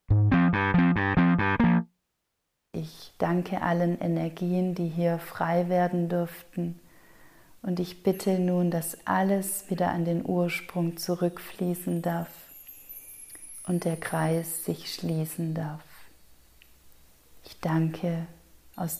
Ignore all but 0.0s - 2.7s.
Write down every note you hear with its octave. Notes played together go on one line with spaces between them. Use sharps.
G#2
F3 C4
G2
F3 C4
G2
F3 C4
G2
F3 A#3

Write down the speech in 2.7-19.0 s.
ich danke allen Energien, die hier frei werden durften. Und ich bitte nun, dass alles wieder an den Ursprung zurückfließen darf und der Kreis sich schließen darf. Ich danke aus